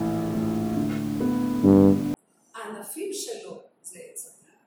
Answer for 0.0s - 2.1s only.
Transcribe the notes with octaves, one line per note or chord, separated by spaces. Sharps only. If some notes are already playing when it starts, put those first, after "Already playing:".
Already playing: A#1 A2 E3
A2
D3
B3
G2 D3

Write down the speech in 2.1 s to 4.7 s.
הענפים שלו זה עץ הדעת,